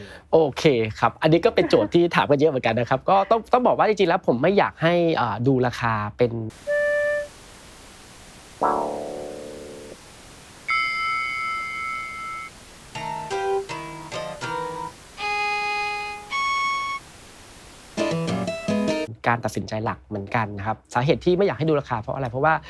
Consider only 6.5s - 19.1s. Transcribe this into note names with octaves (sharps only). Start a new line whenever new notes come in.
D5
D2 F#3 A#3 E4 G5
E6 C7 C#7
D#3 A3 A#5
G4 B4 C5 F5
D#3 E4
D3 F3 D#5
D#3 E3 A#4 B4
G#4
C#6
D4 E4 F4 A4 D5 D#5
E3
F#2 A#2 G3
E5
G#3 B3
D#4 A4 A#4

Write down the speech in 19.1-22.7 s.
การตัดสินใจหลักเหมือนกันนะครับ สาเหตุที่ไม่อยากให้ดูราคาเพราะอะไร เพราะว่า